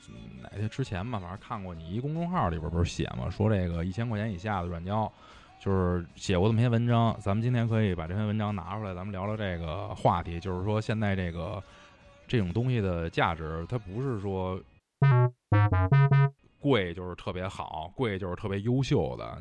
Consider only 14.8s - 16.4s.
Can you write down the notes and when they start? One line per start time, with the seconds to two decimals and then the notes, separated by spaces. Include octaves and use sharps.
15.02 C#3
15.11 B2
15.52 G#2
15.72 F#2
15.92 C#3
16.11 C#3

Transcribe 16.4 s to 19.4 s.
贵就是特别好，贵就是特别优秀的。